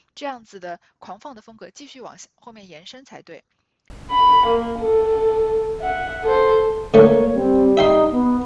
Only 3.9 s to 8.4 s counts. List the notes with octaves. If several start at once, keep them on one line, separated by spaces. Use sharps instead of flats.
B5
A#3
A4
E5 F#5
A4 C5
D3 A3 A#3 C#5
G3 C4
D#4 E5 G5 C6
B3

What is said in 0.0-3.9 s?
这样子的狂放的风格继续往后面延伸才对。